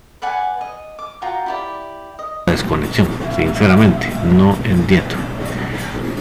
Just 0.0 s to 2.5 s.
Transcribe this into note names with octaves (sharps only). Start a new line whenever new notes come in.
B4 D5 F#5 G#5
D#5
D6
F4 F#4 G5 A#5
E4 G4 D5
D#5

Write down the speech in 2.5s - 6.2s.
desconexión. Sinceramente, no entiendo.